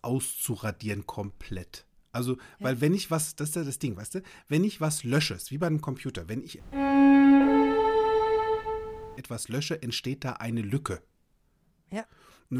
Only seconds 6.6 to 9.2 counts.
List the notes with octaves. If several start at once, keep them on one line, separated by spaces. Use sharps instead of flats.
C#4
A4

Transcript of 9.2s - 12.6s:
etwas lösche, entsteht da eine Lücke. Ja. Und